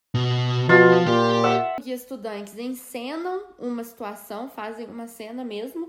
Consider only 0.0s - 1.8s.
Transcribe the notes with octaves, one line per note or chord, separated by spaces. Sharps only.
B2
B2 F3 F4
A#2 G4 G5
E5 F#5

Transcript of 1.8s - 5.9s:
de estudantes encenam uma situação, fazem uma cena mesmo